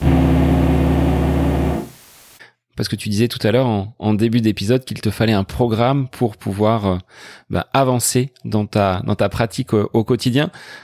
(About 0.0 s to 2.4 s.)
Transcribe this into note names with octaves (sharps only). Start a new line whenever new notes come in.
D2 C3 E3